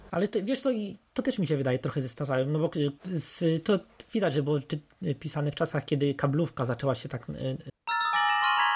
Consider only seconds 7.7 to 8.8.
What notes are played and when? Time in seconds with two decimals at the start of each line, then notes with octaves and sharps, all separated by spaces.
7.87 A#5 E6 F6 A6
8.01 D#6 E6
8.13 G#5 D6 A6 A#6 D7 F#7
8.29 A#6 E7
8.42 C6 C#6 F6 D#7 F#7
8.57 A#5 B5 G#6 B6 F7 G7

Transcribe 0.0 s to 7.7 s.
Ale to, wiesz co, to też mi się wydaje trochę zestarzałem, no bo z, to widać, że było czy, pisane w czasach, kiedy kablówka zaczęła się tak e,